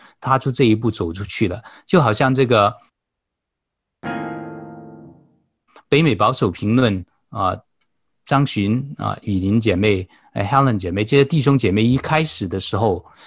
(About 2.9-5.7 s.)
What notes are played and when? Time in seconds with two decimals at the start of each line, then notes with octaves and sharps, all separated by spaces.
4.03 F2 A2 D#3 A#3 C4 G#5